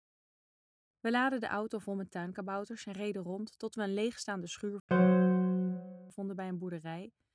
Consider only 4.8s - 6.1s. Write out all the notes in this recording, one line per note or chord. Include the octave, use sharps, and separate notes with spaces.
F#3 C5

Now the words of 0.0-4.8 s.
We laden de auto vol met tuinkabouters en reden rond tot we een leegstaande schuur